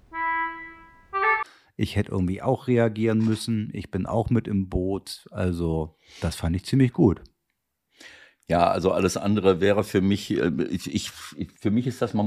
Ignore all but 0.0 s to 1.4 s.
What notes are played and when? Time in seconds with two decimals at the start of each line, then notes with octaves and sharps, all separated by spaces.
0.13 E4
1.14 G4
1.23 A4